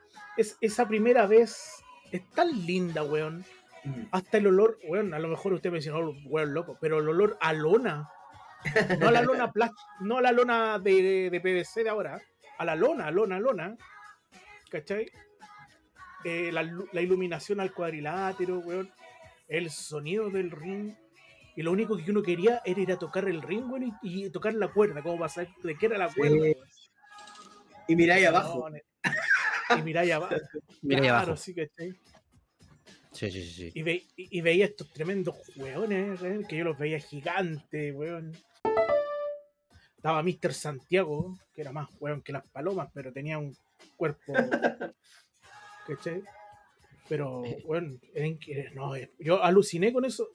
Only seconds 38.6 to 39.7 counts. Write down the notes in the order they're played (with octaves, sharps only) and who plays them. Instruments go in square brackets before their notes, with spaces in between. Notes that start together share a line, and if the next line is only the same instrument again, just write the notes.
[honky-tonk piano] A4
E5
D5